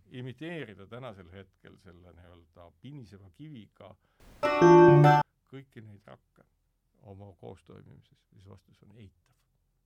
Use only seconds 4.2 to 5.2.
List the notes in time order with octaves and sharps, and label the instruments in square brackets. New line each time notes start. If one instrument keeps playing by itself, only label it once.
[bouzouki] D4 F#4 [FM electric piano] E6
[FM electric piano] E3 F4 G6
D3
[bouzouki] D4 [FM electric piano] F#5 E6 G6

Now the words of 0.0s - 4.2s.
imiteerida tänasel hetkel selle nii-öelda piniseva kiviga